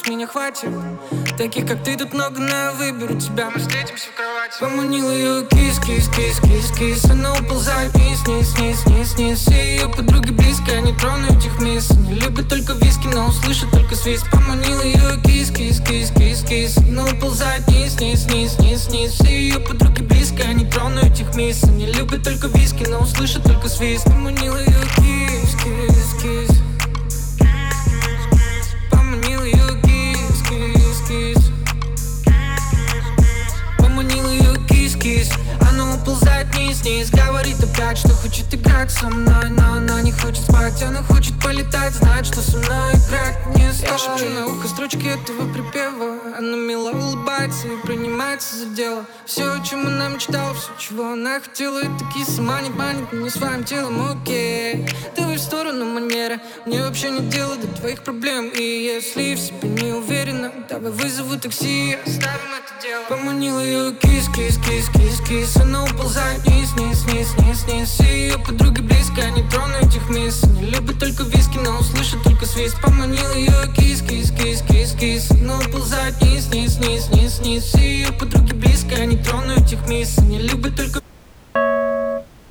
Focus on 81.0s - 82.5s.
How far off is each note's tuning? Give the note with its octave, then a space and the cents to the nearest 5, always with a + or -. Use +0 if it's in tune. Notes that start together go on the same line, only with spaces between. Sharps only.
A#3 -10 C#5 +0 E5 -30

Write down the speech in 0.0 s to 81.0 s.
с меня хватит Таких, как ты, тут много, но я выберу тебя. Мы встретимся в кровати. Поманил ее кис, кис, кис, кис, кис. Она уползает вниз, вниз, вниз, вниз, вниз. И ее подруги близко, я не трону этих мисс Не любит только виски, но услышит только свист. Поманил ее кис, кис, кис, кис, кис. Она уползает вниз, вниз, вниз, вниз, вниз. Все ее подруги близко, я не трону этих мисс Не любит только виски, но услышит только свист. Поманил ее кис, кис, кис Она уползает вниз, вниз Говорит опять, что хочет играть со мной Но она не хочет спать, она хочет полетать Знает, что со мной играть не стоит. Я шепчу на ухо строчки этого припева Она мило улыбается и принимается за дело. Все, о чем она мечтала, все, чего она хотела И такие сама не манит, не своим телом, окей. Давай в сторону манеры Мне вообще не дело до твоих проблем. И если в себе не уверена Давай вызову такси, оставим это дело. Поманил ее кис, кис, кис, кис, кис Она уползает вниз, вниз, вниз, вниз, вниз И ее подруги близко, не трону этих мисс. Не любит только виски, но услышит только свист. Поманил ее кис, кис, кис, кис, кис. Но уползает вниз, вниз, вниз, вниз, вниз И ее подруги близко, не трону этих мисс. Не любит только